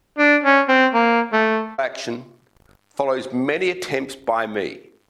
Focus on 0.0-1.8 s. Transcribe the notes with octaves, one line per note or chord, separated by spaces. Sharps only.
D4
C#4
C4
A#3
A3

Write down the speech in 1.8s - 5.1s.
action follows many attempts by me